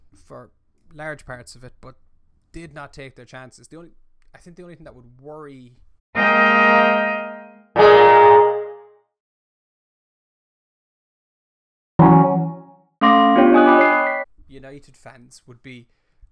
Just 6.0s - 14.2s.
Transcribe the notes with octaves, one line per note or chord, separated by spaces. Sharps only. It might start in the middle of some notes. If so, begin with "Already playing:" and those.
G#3 A#3 D#5 F5 G5 G6
A#2 G#3
E3 F#3 C#4
A3 C#4 F5 C6 D6 A#6
B3 D4 F4 G4 C#5 G5
D#5 G#5 D#6 F#6
D#5 G5 B5 D6
C#5 C7
B6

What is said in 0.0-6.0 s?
for large parts of it, but did not take their chances. The only, I think, the only thing that would worry